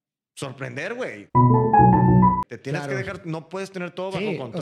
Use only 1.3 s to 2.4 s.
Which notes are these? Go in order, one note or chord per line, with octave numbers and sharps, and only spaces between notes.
B2 B5
A3 A5
A3
B1 G#5
B1 A5
B1
B5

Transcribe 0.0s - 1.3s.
sorprender, güey.